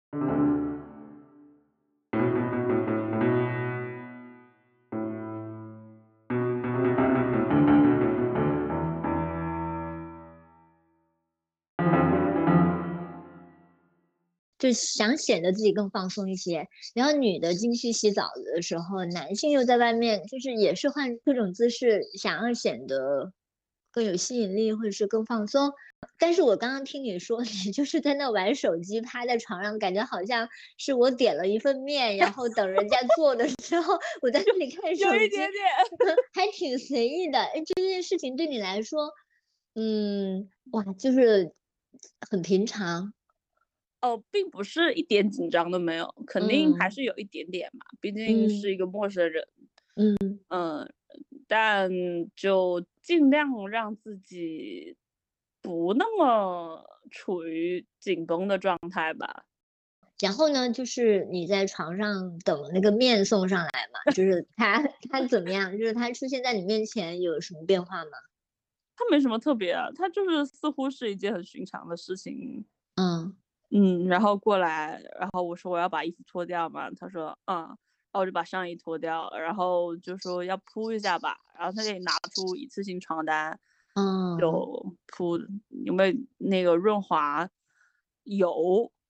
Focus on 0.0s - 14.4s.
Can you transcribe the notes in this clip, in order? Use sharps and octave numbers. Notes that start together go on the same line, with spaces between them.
D3
C3
D2 D3
A2
B2
B2
B2
A2
A2
A2
B2
A2
B2
B2
C3
B2
C2 C3
B2
A2
D2 D3
D2 D3
B2
A2
B2
D2 D3
E2 E3
E2 E3
F3
E3
F2 F3
G2 G3
E3
F2 F3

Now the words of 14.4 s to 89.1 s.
就想显得自己更放松一些，然后女的进去洗澡的时候，男性又在外面，就是也是换各种姿势，想要显得更有吸引力或者是更放松。但是我刚刚听你说， 你就是在那玩手机，趴在床上，感觉好像是我点了一份面，然后等人家做的时候，我在这里看手机，有一点点，还挺随意的。哎，这件事情对你来说，嗯，哇，就是很平常。哦，并不是一点紧张都没有，肯定还是有一点点嘛，毕竟是一个陌生人。嗯嗯，但就尽量让自己不那么处于紧绷的状态吧。然后呢，就是你在床上等那个面送上来嘛，就是 他他怎么样？就是他出现在你面前有什么变化吗？他没什么特别啊，他就是似乎是一件很寻常的事情。嗯。嗯，然后过来，然后我说我要把衣服脱掉嘛，他说嗯，我就把上衣脱掉，然后就说要铺一下吧，然后他给你拿出一次性床单，嗯，就铺有没有那个润滑？油，